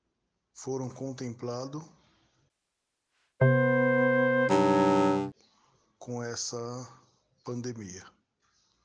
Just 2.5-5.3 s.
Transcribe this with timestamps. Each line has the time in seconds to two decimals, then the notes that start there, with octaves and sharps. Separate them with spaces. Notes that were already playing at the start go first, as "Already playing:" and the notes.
3.41 C3 B3 C5
4.50 G2 F#3 D#4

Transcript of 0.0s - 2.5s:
foram contemplados